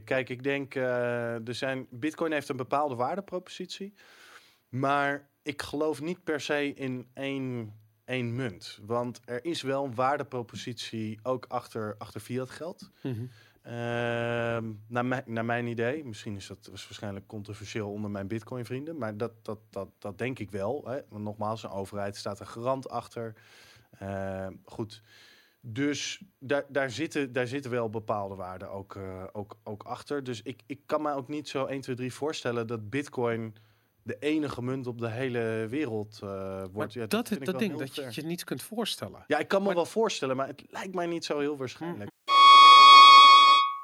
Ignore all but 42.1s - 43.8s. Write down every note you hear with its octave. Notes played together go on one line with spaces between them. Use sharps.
C#6 D#6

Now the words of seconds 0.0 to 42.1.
Kijk, ik denk, eh, er zijn, Bitcoin heeft een bepaalde waardepropositie. Maar ik geloof niet per se in één, één munt. Want er is wel een waardepropositie ook achter, achter fiat geld. Ehm, naar, mijn, naar mijn idee, misschien is dat was waarschijnlijk controversieel onder mijn Bitcoin-vrienden, maar dat, dat, dat, dat denk ik wel. Hè? Want nogmaals, een overheid staat een garant achter. Ehm, goed, dus daar, daar, zitten, daar zitten wel bepaalde waarden ook, eh, ook, ook achter. Dus ik, ik kan me ook niet zo 1, 2, 3 voorstellen dat Bitcoin de enige munt op de hele wereld uh, wordt. Ja, dat is dat ding, dat je je niet kunt voorstellen. Ja, ik kan me wel voorstellen, maar het lijkt mij niet zo heel waarschijnlijk.